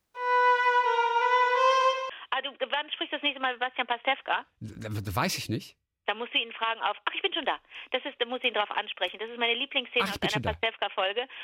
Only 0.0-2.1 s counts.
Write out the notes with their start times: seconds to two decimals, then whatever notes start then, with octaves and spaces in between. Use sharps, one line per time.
0.18 B4
0.87 A#4
1.21 B4
1.57 C5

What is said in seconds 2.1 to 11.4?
Also, wann sprichst du das nächste Mal mit Bastian Pastewka? Weiß ich nicht. Da musst du ihn fragen auf, ach, ich bin schon da. Das ist, da muss ich ihn drauf ansprechen. Das ist meine Lieblingsszene Ach, aus einer. Pastewka-Folge,